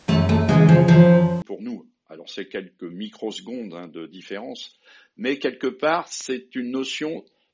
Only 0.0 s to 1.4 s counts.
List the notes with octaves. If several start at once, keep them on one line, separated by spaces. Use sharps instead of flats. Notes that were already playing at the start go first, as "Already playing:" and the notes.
F#2 A3
A3
C#3 E3 G#3
F3
F#2 F3